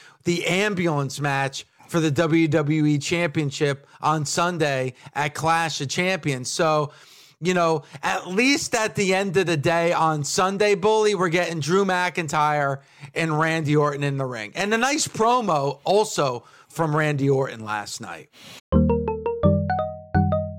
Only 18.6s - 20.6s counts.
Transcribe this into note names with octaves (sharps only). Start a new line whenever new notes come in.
D#2 D#3 G3 A#3 C5
A#4
A4
A#4
F#2 D#3 G3 D5
F#5
D#5
F#2 D#3 G3 F#5
D#5